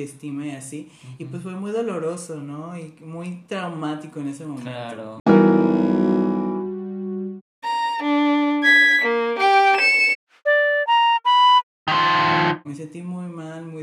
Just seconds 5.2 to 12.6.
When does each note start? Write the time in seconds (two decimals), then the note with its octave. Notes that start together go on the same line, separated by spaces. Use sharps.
5.26 B1 E3 G3 F#4 A#4
7.64 A#5
8.02 D4
8.63 G#6 B6
9.02 A#3
9.39 G4 G5
9.77 C#7 E7
10.45 D5
10.87 A#5
11.25 B5
11.88 D#3 F3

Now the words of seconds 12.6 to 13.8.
Me sentí muy mal, muy